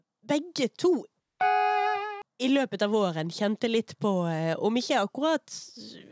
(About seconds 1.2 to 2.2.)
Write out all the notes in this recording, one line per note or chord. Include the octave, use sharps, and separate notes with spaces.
G#4 F#5